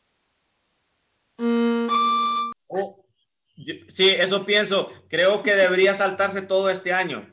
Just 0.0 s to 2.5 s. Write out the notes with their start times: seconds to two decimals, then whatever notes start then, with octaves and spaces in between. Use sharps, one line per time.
1.39 A#3
1.90 D6